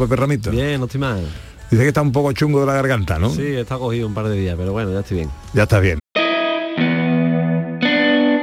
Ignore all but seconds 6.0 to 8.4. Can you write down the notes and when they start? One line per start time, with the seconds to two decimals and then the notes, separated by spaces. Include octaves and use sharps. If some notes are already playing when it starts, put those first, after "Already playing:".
6.16 E4 D#5
6.78 E2 B3
7.82 B3 D4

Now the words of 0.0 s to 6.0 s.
Pepe Ramito? Bien, no estoy mal. Dice que está un poco chungo de la garganta, ¿no? Sí, estado cogido un par de días, pero bueno, ya estoy bien. Ya está bien,